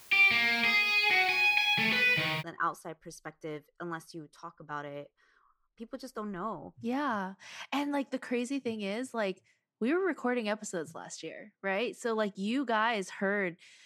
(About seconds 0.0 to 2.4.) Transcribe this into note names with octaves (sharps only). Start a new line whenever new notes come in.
G4
A#3
G#4
F#4
G#5
G#5
A3
B4
D#3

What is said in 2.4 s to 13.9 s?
an outside perspective unless you talk about it people just don't know yeah and like the crazy thing is like we were recording episodes last year, right? So, like, you guys heard